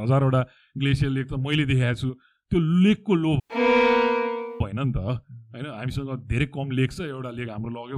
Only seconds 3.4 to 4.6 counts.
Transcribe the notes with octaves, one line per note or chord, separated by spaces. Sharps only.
A#3 B3